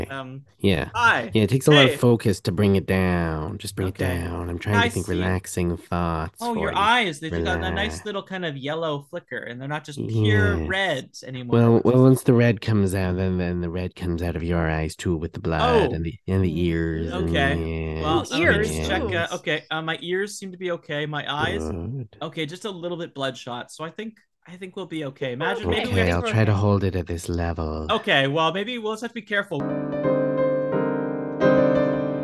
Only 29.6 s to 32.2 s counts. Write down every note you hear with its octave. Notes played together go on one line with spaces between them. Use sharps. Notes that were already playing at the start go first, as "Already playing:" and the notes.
Already playing: D3 G3 C4 D#4 D#5
D5
D5
D3 G3 C4 D#4 C5
C5
D3 G3 C4 D#4 A#4
D3 G3 C4 D#4 C5
D5
D5
D5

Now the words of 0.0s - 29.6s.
Um. Yeah. Hi. Yeah, it takes a lot of focus to bring it down. Just bring Okay. it down. I'm trying I to think see. relaxing thoughts. Oh, for your you. eyes. They've got that nice little kind of yellow flicker, and they're not just pure Yes. red anymore. Well, which well, once the red comes out, then then the red comes out of your eyes too, with the blood Oh. and the and the ears. and Okay. yeah, well, Ooh, I'm gonna ears, just check. Uh, ooh. Okay, uh, my ears seem to be okay. My eyes, Good. okay, just a little bit bloodshot. So I think I think we'll be okay. Imagine maybe we Okay, I'll try to hold it at this level. Okay, well, maybe we'll just have to be careful.